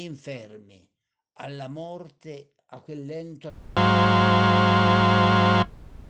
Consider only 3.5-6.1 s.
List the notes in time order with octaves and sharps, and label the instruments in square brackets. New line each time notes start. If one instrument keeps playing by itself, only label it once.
[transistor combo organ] G#2 F#3 C5 F5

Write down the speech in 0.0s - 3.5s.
infermi alla morte, a quel lento